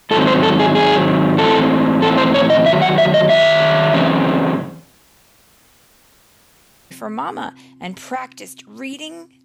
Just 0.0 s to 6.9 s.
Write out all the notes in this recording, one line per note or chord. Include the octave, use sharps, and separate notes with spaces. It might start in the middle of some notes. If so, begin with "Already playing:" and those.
G#2 D#3 F#3 C4 A4
C5
A4
G#4
G#2 D#3 F#3 C4 G#4
A2 E3 C4 A4
A2 E3 C4 A4
C5
C#5
D#5
F#2 D#3 F#3 E5
F#5
E5
D#5
F#2 D#3 F#3 E5
F#2 C#3 E3 C4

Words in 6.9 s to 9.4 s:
for Mama and practiced reading